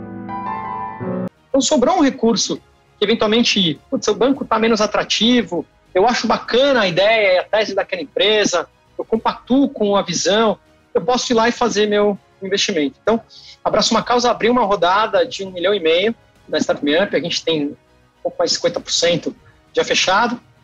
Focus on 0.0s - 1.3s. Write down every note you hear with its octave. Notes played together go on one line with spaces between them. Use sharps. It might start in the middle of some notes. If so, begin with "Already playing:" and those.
Already playing: A2 G3 B3
G5 B5
A5 C6
G5 B5
B2 F#3 A3 C4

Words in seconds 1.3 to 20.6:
Então sobrou um recurso que eventualmente, o banco está menos atrativo, eu acho bacana a ideia e a tese daquela empresa, eu compactuo com a visão, eu posso ir lá e fazer meu investimento. Então, Abraço uma Causa abriu uma rodada de um milhão e meio na Startup Up, a gente tem um pouco mais de 50% já fechado.